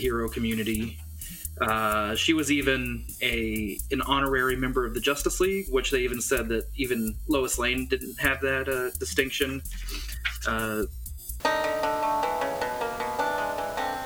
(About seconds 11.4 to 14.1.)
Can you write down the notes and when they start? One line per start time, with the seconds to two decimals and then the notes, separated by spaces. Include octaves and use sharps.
11.45 D3 D#4
11.64 D3
11.83 D3
12.03 A3
12.23 E3
12.41 C#3
12.61 B2
12.81 A#3
13.00 B2
13.19 E3 D4
13.38 G#3
13.58 E3
13.77 D3 C4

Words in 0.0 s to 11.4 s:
hero community. Uh, she was even a an honorary member of the Justice League, which they even said that even Lois Lane didn't have that uh, distinction. Uh,